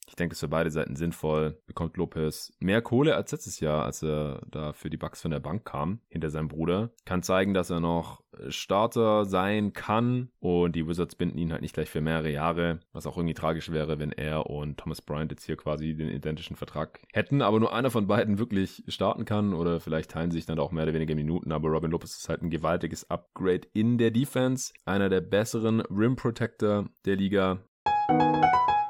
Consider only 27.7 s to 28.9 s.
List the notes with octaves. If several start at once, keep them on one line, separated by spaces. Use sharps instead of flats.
G#5
D#3 B3 F#5
G#5
G#5
F#5
B5
G#5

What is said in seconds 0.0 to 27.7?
Ich denke, es ist für beide Seiten sinnvoll. Bekommt Lopez mehr Kohle als letztes Jahr, als er da für die Bucks von der Bank kam, hinter seinem Bruder. Kann zeigen, dass er noch Starter sein kann und die Wizards binden ihn halt nicht gleich für mehrere Jahre, was auch irgendwie tragisch wäre, wenn er und Thomas Bryant jetzt hier quasi den identischen Vertrag hätten, aber nur einer von beiden wirklich starten kann oder vielleicht teilen sich dann auch mehr oder weniger Minuten, aber Robin Lopez ist halt ein gewaltiges Upgrade in der Defense, einer der besseren Rim Protector der Liga.